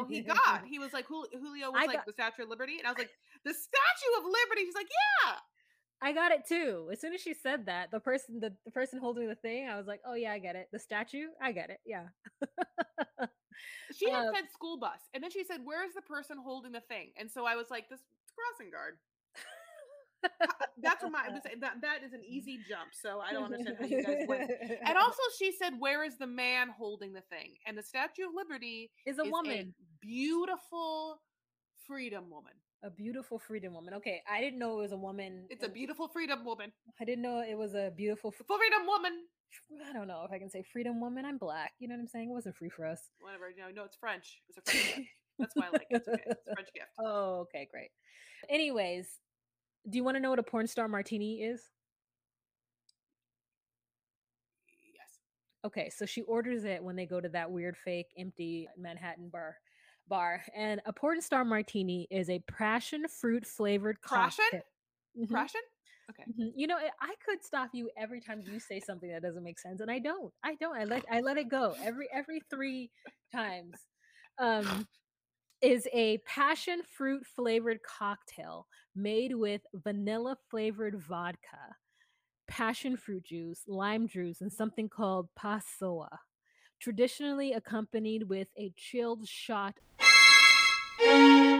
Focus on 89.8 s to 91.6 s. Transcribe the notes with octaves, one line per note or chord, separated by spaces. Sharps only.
C#6 E6 G#6 C7
C#4 A#4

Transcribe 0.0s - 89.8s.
he got. He was like, Jul- Julio was I like got- the Statue of Liberty, and I was like, the Statue of Liberty. He's like, yeah. I got it too. As soon as she said that, the person, the, the person holding the thing, I was like, "Oh yeah, I get it." The statue, I get it. Yeah. She had Uh, said school bus, and then she said, "Where's the person holding the thing?" And so I was like, "This crossing guard." That's what my that that is an easy jump. So I don't understand how you guys went. And also, she said, "Where is the man holding the thing?" And the Statue of Liberty is a is woman, beautiful freedom woman. a beautiful freedom woman. Okay, I didn't know it was a woman. It's a beautiful freedom woman. I didn't know it was a beautiful. Freedom woman. I don't know if I can say freedom woman. I'm black. You know what I'm saying? It wasn't free for us. Whatever. No, no, it's French. It's a French gift. That's why I like it. It's okay. It's a French gift. Oh, okay, great. Anyways, do you want to know what a porn star martini is? Yes. Okay, so she orders it when they go to that weird fake empty Manhattan bar bar. And a porn star martini is a passion fruit flavored Passion? cocktail. Mhm, Impression? Okay. mhm. You know, I- I could stop you every time you say something that doesn't make sense, and I don't. I don't. I let I let it go every every three times. Um, is a passion fruit flavored cocktail made with vanilla flavored vodka, passion fruit juice, lime juice, and something called passoa, traditionally accompanied with a chilled shot